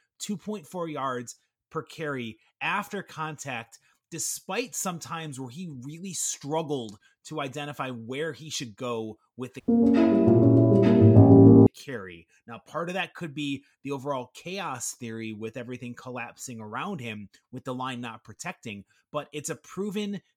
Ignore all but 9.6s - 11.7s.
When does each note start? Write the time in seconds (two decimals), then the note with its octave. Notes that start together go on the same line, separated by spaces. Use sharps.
9.68 A#3
9.82 C#4
9.97 E4
10.11 G3
10.27 A#2
10.41 C#4
10.57 E4
10.71 G3
10.85 A#3
11.00 A2
11.16 A1
11.30 G3
11.46 A#3